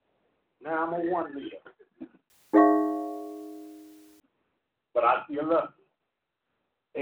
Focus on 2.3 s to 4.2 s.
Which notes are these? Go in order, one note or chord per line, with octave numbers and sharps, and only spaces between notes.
D#4 G#4 C#5 E5 F5 C#6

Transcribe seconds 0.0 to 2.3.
Now I'm a one liter.